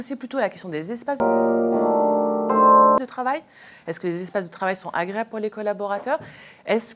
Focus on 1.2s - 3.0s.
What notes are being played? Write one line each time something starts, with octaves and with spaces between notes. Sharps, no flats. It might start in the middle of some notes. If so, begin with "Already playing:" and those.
Already playing: A#2 F#3 A#3 G4 A#4 D#5
D#3 A3 D4
D#3 A3 D4 A4 C5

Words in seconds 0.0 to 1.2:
c'est plutôt la question des espaces